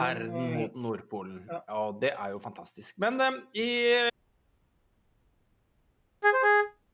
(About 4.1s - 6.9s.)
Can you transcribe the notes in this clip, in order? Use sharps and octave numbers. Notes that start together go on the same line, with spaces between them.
G#4
C5
G#4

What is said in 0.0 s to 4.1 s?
Ferden mot Nordpolen. Ja. Ja, det er jo fantastisk. Men eh, i,